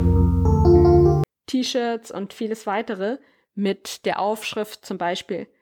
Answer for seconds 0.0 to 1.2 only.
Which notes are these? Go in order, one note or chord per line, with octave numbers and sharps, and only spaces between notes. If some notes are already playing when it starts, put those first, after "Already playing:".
Already playing: C2 F2 A#4
F2
D2 A4
F4
D3
F4
G4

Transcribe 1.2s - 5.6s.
T-Shirts und vieles weitere mit der Aufschrift zum Beispiel